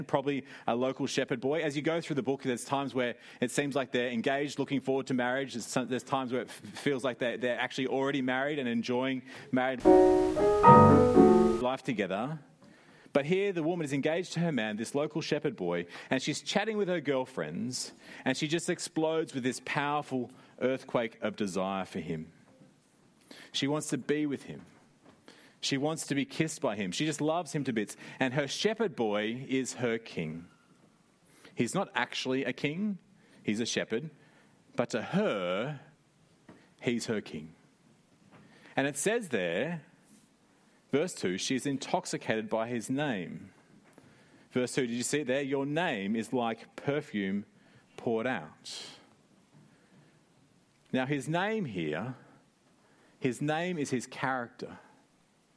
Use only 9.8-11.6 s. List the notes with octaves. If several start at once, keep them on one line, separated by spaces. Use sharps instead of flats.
D#4 F#4 C#5
G#4 D#5
D2 G2 B4 A#5 D#6
B3 A4
F3 A3 F#4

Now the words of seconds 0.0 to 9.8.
probably a local shepherd boy. As you go through the book, there's times where it seems like they're engaged, looking forward to marriage. There's, there's times where it feels like they're, they're actually already married and enjoying married